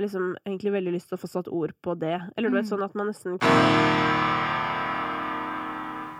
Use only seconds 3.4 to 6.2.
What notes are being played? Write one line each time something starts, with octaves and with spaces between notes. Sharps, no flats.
C2 F2 A#2 D#3 E5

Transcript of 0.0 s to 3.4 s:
liksom egentlig veldig lyst til å få satt ord på det. Eller du vet, mm. sånn at man nesten